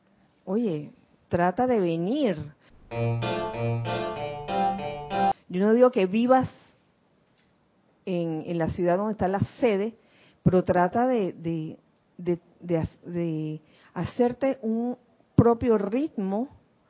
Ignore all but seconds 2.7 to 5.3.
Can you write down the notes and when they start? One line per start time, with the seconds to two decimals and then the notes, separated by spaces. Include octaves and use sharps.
2.91 A#2
3.22 F3 A3 D4 F4
3.54 A#2
3.85 F3 A3 D4 F4
4.16 D3
4.48 G3 C4 F4
4.79 D3
5.11 G3 C4 F4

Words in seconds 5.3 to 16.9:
Yo no digo que vivas en, en, la ciudad donde está la sede, pero trata de, de, hacerte un propio ritmo